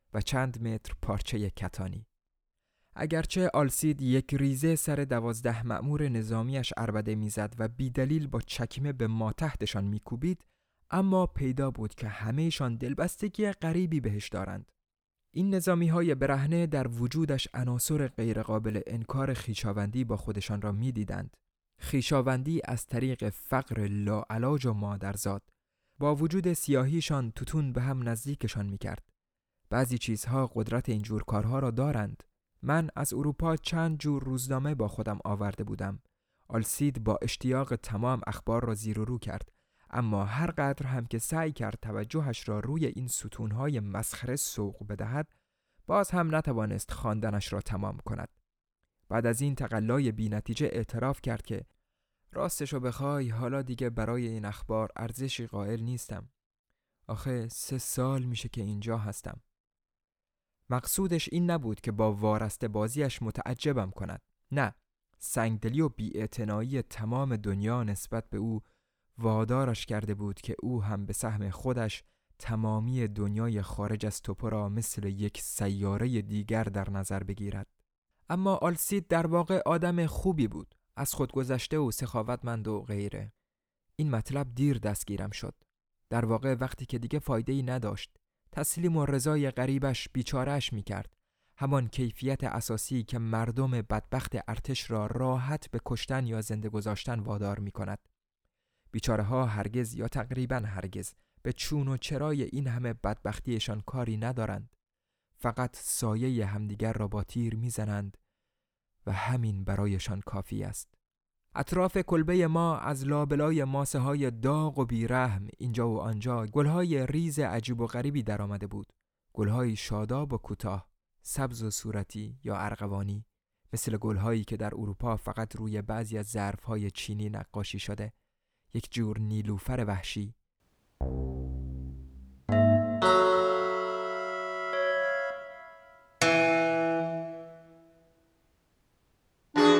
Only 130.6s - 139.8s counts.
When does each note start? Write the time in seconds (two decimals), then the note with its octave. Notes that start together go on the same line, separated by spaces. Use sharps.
131.01 C2
132.49 G#2 A#3 E5
133.02 F#3 A4 E5 F5 A#5 B5
134.73 C#5
136.22 E3
139.56 E2 D4 F#4 G#4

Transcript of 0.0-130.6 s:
و چند متر پارچه کتانی. اگرچه آلسید یک ریزه سر دوازده مأمور نظامیش عربده می‌زد و بیدلیل با چکمه به ما تحتشان میکوبید اما پیدا بود که همهشان دلبستگی غریبی بهش دارند. این نظامی های برهنه در وجودش عناصر غیرقابل انکار خیشاوندی با خودشان را می‌دیدند. خیشاوندی از طریق فقر لاعلاج و مادرزاد با وجود سیاهیشان توتون به هم نزدیکشان می‌کرد. بعضی چیزها قدرت اینجور کارها را دارند. من از اروپا چند جور روزنامه با خودم آورده بودم. آلسید با اشتیاق تمام اخبار را زیر و رو کرد. اما هر قدر هم که سعی کرد توجهش را روی این ستونهای مسخره سوق بدهد باز هم نتوانست خواندنش را تمام کند. بعد از این تقلای بینتیجه اعتراف کرد که راستشو بخوای حالا دیگه برای این اخبار ارزشی قائل نیستم. آخه سه سال میشه که اینجا هستم. مقصودش این نبود که با وارست بازیش متعجبم کند. نه سنگدلی و بیاعتنایی تمام دنیا نسبت به او وادارش کرده بود که او هم به سهم خودش تمامی دنیای خارج از توپو را مثل یک سیاره دیگر در نظر بگیرد. اما آلسید در واقع آدم خوبی بود از خودگذشته و سخاوتمند و غیره. این مطلب دیر دستگیرم شد. در واقع وقتی که دیگه فایده ای نداشت. تسلیم و رضای غریبش بیچارش می کرد همان کیفیت اساسی که مردم بدبخت ارتش را راحت به کشتن یا زنده گذاشتن وادار می کند بیچاره ها هرگز یا تقریبا هرگز به چون و چرای این همه بدبختیشان کاری ندارند. فقط سایه همدیگر را با تیر می‌زنند و همین برایشان کافی است. اطراف کلبه ما از لابلای ماسه های داغ و بیرحم اینجا و آنجا گلهای ریز عجیب و غریبی در آمده بود. گلهای شاداب و کوتاه سبز و صورتی یا ارغوانی مثل گلهایی که در اروپا فقط روی بعضی از ظرفهای چینی نقاشی شده. یک جور نیلوفر وحشی.